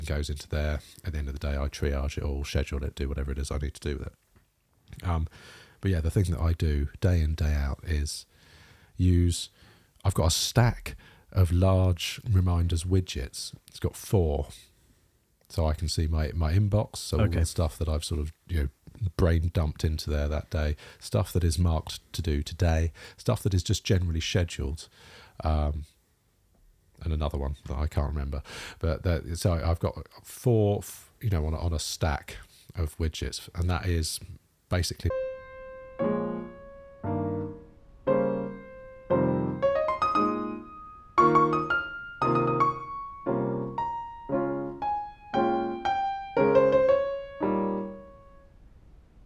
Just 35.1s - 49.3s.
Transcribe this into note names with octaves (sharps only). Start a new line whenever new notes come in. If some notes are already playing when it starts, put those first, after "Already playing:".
Already playing: C5
A#2 F3 G#3 C#5
G2 D#3 A#3
C#3 G3 A#3 C#4 C5
F2 C3 D#3 G3 C4 C5
C#5
D#5
C6
D#6
A#2 G#3 D#4 D#6
D#3 A#3 F4 C#6
C#6
D#6
F6
C3 D#3 A#3 F4 D#6
D#6
D#6
C#6
C3 G3 A#3 C#4 F4
A#5
C#3 G#3 C#4 F4
G#5
A#2 G#3 C#4 F4 G5
G5
C#3 G#3 C#4 A#4
C5
C5
C#5
A#2 G3 A#3 D#4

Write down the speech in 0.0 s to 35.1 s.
goes into there. At the end of the day, I triage it all, schedule it, do whatever it is I need to do with it. Um, but yeah, the thing that I do day in day out is use. I've got a stack of large reminders widgets. It's got four, so I can see my my inbox. So all the stuff that I've sort of you know brain dumped into there that day, stuff that is marked to do today, stuff that is just generally scheduled. Um, and another one that I can't remember. But that, so I've got four, you know, on a, on a stack of widgets, and that is basically